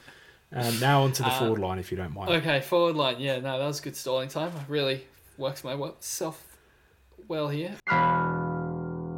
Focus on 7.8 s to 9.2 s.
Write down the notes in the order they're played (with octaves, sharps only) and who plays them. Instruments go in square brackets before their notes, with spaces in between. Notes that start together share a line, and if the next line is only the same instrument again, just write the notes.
[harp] E1 B5 F6 F#6 C7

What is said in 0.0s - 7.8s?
um, now onto the Uh, forward line, if you don't mind. Okay, forward line. Yeah, no, that was good stalling time. I really works myself well here.